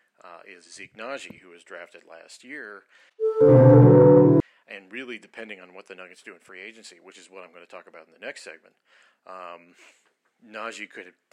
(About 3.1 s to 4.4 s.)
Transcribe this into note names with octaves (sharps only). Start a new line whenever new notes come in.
A4
D3 C5
C3
B2 D3
A4
D3 F#3 B4
E4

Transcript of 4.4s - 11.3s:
and really depending on what the Nuggets do in free agency, which is what I'm going to talk about in the next segment. Um, Nnaji could